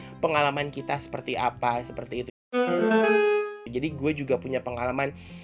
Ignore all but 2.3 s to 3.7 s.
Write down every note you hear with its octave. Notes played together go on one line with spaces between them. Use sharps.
B3
F3
A3
A3
G#4